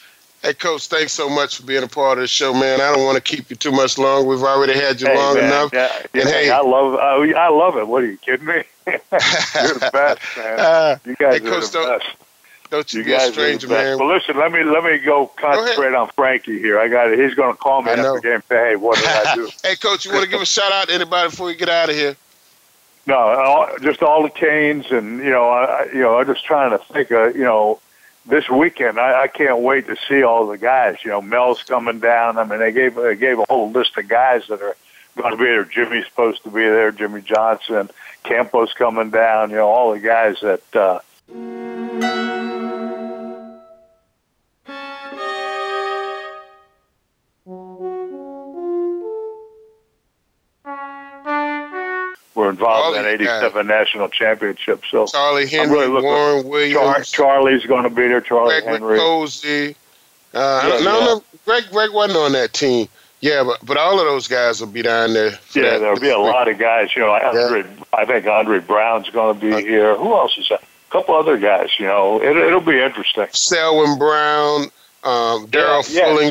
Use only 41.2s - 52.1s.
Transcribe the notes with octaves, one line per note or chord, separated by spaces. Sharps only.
A#3 F#4
E5 F#5
C#4 A5
G4 C#5 D#5
F#3
F#4
C#4
F4
A4
C#4
D4
F#4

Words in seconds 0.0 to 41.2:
Hey, Coach, thanks so much for being a part of the show, man. I don't want to keep you too much longer. We've already had you hey, long man, enough. Yeah, yeah, and hey, I love, uh, I love it. What are you kidding me? You're the best, man. Uh, you guys hey, are Coach, the don't, best. Don't you, you be a stranger, man. Well, listen, let me let me go concentrate go on Frankie here. I got it. He's going to call me after the game. Say, hey, what did I do? hey, Coach, you want to give a shout out to anybody before we get out of here? No, all, just all the canes, and you know, I, you know, I'm just trying to think of, you know, this weekend, I, I can't wait to see all the guys. You know, Mel's coming down. I mean, they gave they gave a whole list of guys that are going to be there. Jimmy's supposed to be there. Jimmy Johnson, Campos coming down. You know, all the guys that uh,